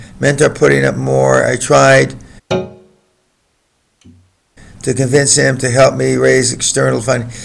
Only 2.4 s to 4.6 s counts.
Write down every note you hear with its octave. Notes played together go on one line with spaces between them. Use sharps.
F#3 G#3 D#4 F#4 A#4